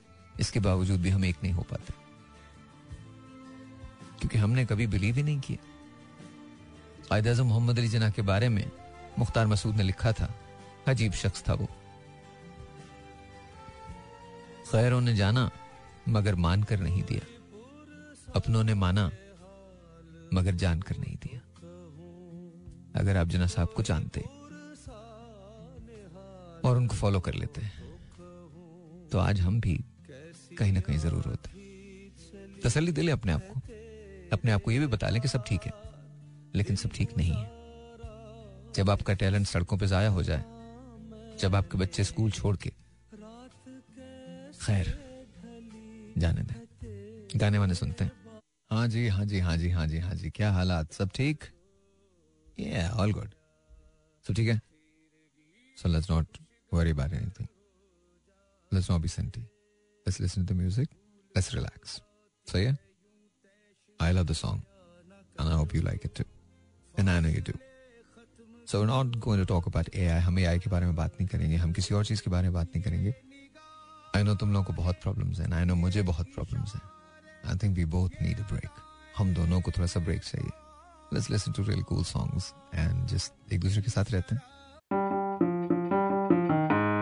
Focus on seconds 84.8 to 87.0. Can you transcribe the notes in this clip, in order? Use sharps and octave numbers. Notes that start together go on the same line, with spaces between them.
G3
G3
F3
F3
G3
G3
F3
D#3
G#2